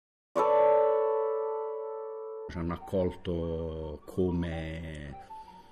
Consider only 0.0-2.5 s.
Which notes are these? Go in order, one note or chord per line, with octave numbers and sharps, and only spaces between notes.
A4 B4 C#5 D5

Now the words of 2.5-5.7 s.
ci hanno accolto come,